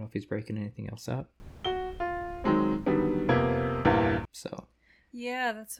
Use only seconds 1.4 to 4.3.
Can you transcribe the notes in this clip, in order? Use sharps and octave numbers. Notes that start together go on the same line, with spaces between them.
F#4 G7
F4
D#3 F#3 G#3 C4
D3 D#3 F#3 G3 B3
F2 C3 A#3 B3 G#6
A#1 E2 G2 E3 A#3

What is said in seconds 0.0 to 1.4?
if he's breaking anything else up.